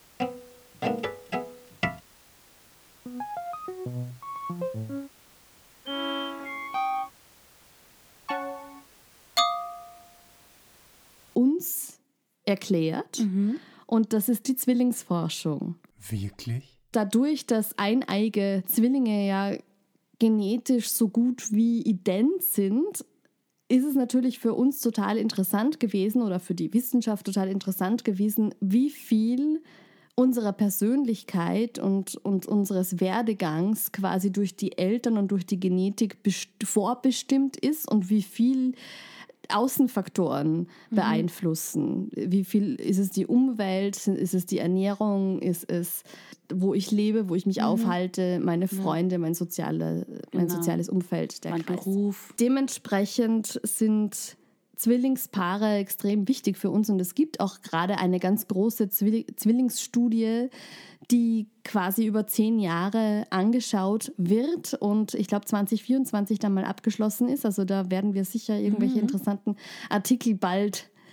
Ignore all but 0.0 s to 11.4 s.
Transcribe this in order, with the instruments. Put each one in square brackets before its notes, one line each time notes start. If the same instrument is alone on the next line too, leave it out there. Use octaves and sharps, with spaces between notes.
[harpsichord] B3 C4
D3 D#3 G#3 A#3 B3 D4
G#4 A4 B4 D5
B3 G#4 E5 G#5
E5 F5 A5 B5 C#6 D6
[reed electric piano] B3
G#5
F5
D#6
F#4
B2
C#6
C#6
F3
C5
A2
C#4
[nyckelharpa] C#4 E4 [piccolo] G7
[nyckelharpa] C#6 [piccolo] C7
[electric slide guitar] G5 [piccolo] D#6
[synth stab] C#4 F#5 A5 C#6
[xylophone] F5 D6 D#6